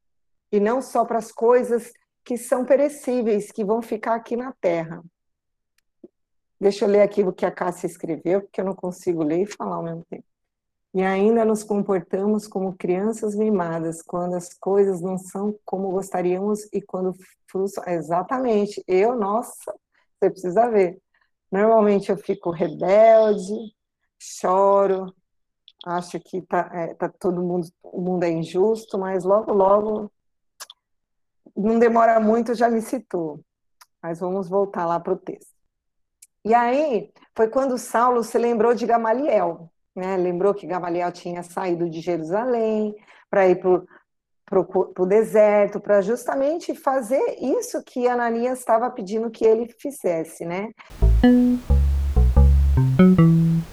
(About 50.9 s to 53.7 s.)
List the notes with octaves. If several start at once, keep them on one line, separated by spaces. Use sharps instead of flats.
A1
B3
C#2
B1
C#2
C3
F#3
E3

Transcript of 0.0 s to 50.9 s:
e não só para as coisas que são perecíveis, que vão ficar aqui na Terra. Deixa eu ler aqui o que a Cássia escreveu, porque eu não consigo ler e falar ao mesmo tempo. E ainda nos comportamos como crianças mimadas, quando as coisas não são como gostaríamos e quando frustram. Exatamente. Eu, nossa, você precisa ver. Normalmente eu fico rebelde, choro, acho que tá, é, tá todo mundo, o mundo é injusto, mas logo, logo, não demora muito, já me citou. Mas vamos voltar lá para o texto. E aí foi quando Saulo se lembrou de Gamaliel, né? Lembrou que Gamaliel tinha saído de Jerusalém para ir para o deserto, para justamente fazer isso que Ananias estava pedindo que ele fizesse, né?